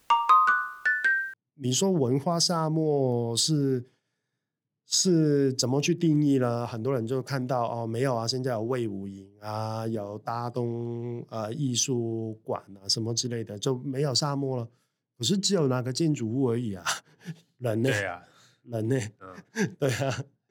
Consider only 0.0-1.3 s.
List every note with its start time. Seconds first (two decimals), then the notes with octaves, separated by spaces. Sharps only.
0.10 A#5 D6
0.29 C6 D#6
0.47 D6 F#6
0.85 F#6 A6
1.04 G6 A#6